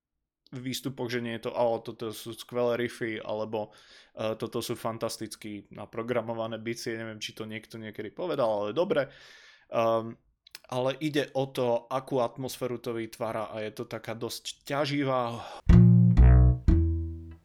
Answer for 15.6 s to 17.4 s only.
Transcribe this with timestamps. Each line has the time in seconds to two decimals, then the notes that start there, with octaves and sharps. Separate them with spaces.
15.69 A#2 F3
16.17 B1
16.68 E2 E4